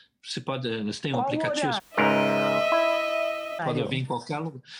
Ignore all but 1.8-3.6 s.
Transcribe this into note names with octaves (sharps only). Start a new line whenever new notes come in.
C#2 G#2 A#4 D#5 E5
E4